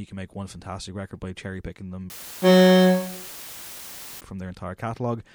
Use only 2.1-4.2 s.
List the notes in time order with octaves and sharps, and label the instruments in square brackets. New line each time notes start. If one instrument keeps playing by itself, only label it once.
[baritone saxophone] F#3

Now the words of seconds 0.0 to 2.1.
can make one fantastic record by cherry picking them